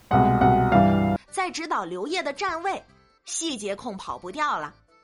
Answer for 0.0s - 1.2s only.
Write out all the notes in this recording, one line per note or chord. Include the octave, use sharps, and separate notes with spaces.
C2 B2 G#3 F#5
C2 B2 G#3 F#5
G2 E3 G3 F5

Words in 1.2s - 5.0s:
再指导刘烨的站位，细节控跑不掉了。